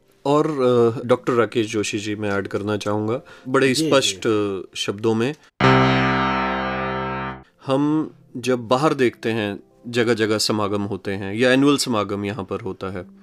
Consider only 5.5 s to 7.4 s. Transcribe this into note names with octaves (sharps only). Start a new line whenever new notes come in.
C2 C3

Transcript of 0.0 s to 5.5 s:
और डॉक्टर राकेश जोशी जी मैं ऐड करना चाहूँगा। बड़े स्पष्ट शब्दों में